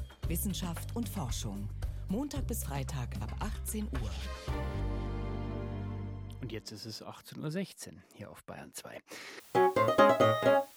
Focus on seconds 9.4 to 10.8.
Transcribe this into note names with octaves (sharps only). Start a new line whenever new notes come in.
F#3 C#4
A2 C5
D#5
G#3 C#4 D#5
E5
A2 D#5
G#3 C#4